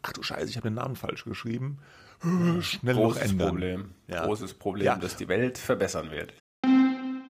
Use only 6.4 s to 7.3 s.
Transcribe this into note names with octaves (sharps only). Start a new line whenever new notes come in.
C4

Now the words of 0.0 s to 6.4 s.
ach du Scheiße, ich habe den Namen falsch geschrieben. Schnell noch Großes ändern. Problem. Ja. Großes Problem, Ja. dass die Welt verbessern wird.